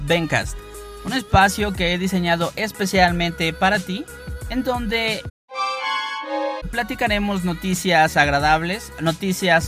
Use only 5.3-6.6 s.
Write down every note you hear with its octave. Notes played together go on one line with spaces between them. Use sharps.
C5 G5 D6 E6
A5 C6 C#6 F#6 G#6
D#4 C5 C#5 G#5